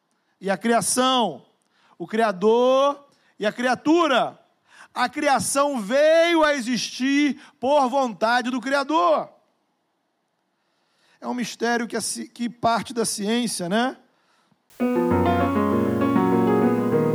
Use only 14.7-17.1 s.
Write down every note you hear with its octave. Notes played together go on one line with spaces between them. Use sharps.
B3
F3
F#2
F4
C#4
G#3
A#2
A#2
C#4
F#3
A#2
G#4
B3
G#3
D#3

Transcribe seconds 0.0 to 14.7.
e a criação, o Criador e a criatura. A criação veio a existir por vontade do Criador. É um mistério que, que parte da ciência, né?